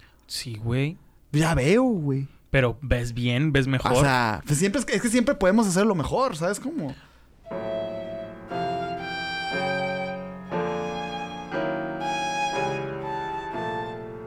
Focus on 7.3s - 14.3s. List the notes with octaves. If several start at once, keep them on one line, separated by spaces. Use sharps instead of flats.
A#1 A2 F#3 E5
F2 C3 E3 F5
G5
F#2 C#3 F#3
F2 D3 F3 A#3 D4 G#5
D#3 F#3 A#3 C#4 E4
G#5
C#2 C#3 E3 G3
A5
C2 A#2 F3 A3 A5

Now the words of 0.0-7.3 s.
Sí, güey. Ya veo, güey. Pero ves bien, ves mejor. O sea, pues siempre es que, es que siempre podemos hacer lo mejor, ¿sabes cómo?